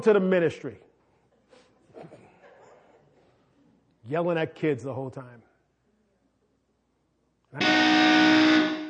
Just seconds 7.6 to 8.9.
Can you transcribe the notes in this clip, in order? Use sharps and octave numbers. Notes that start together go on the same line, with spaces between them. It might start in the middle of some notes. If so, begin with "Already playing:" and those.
D#4 F#4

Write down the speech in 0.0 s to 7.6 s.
to the ministry. Yelling at kids the whole time. And